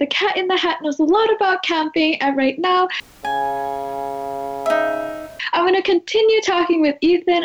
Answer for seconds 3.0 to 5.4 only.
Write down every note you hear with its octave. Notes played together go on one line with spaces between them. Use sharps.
C#3 G#5
D#4 E5